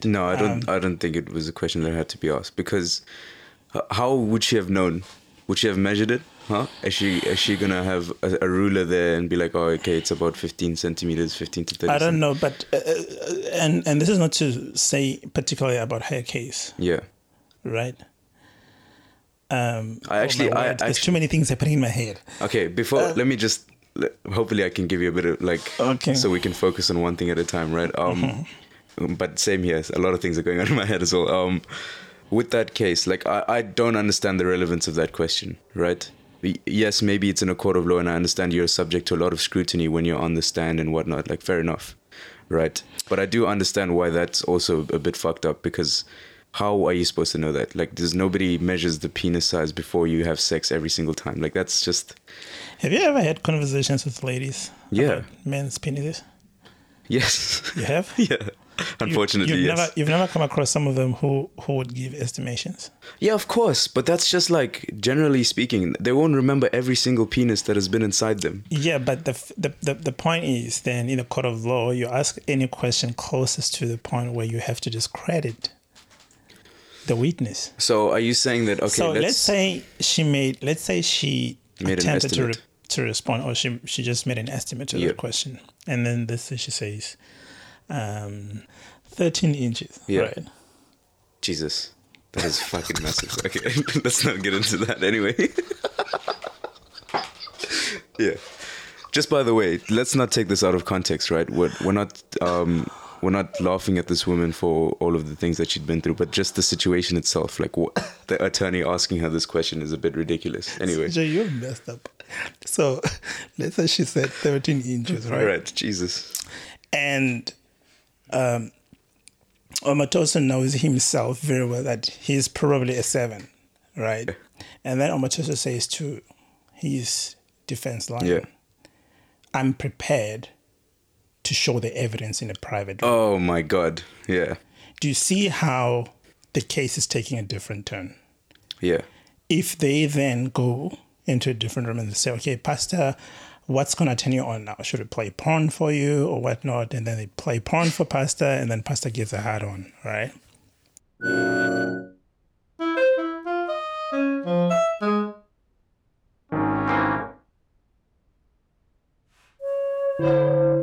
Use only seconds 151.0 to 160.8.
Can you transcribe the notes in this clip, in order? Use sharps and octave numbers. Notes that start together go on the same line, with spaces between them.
B1 F#2 A#2 F#6
E4
C5
E4
F4
D#5
C#4
F3
E5
G#3
G#1 D#3 C#4
E3 A#3 C4
C#5
D3 E4 C5